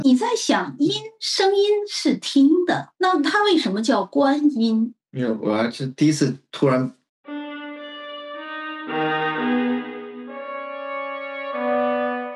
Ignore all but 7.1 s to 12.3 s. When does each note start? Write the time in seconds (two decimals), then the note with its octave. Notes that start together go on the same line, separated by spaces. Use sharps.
7.26 D4
7.78 D5
8.36 D#4
8.88 D#3 D#4
9.38 B3 G#4
10.28 C#4 C#5 D5
11.53 B3 D5